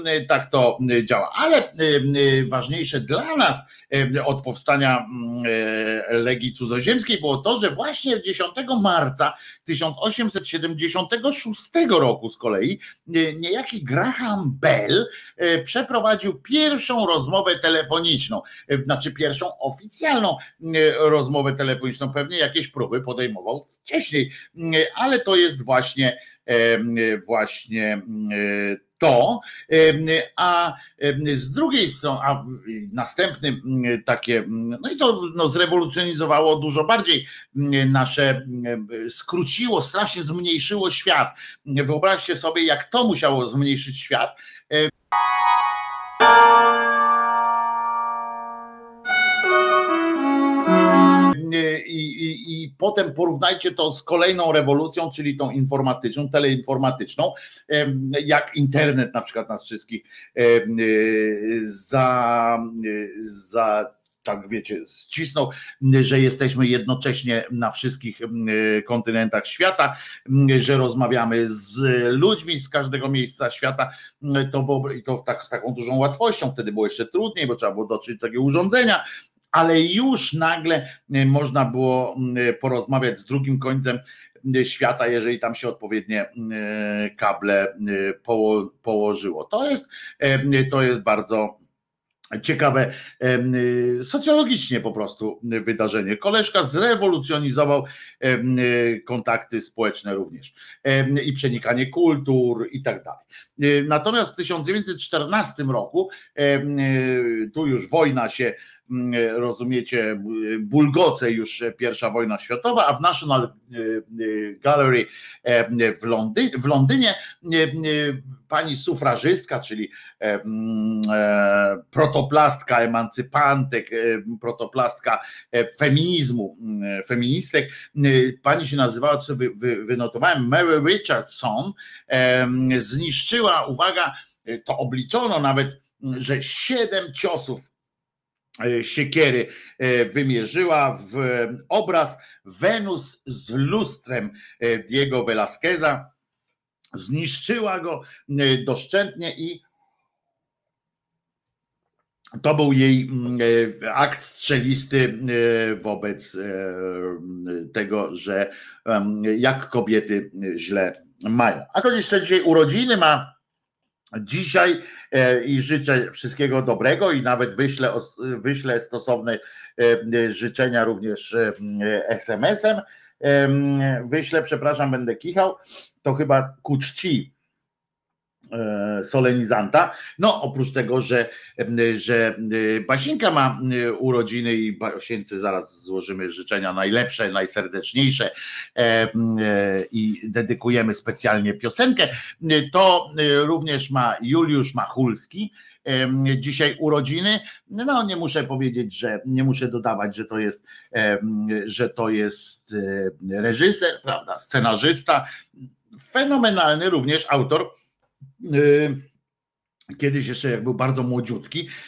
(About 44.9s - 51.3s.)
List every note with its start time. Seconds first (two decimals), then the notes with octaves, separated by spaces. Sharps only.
45.12 F#5 G#5 A#5 B5 C#6 D#6
46.20 A#3 D5 F#5 A5
49.07 F#5
49.47 F#4 D#5
49.89 E4
50.19 C#4
50.64 F#3 E4
50.93 C#4